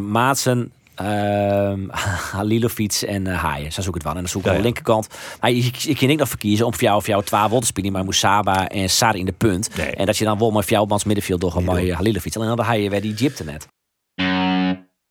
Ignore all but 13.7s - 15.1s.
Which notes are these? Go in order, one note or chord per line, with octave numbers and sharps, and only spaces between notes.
F#2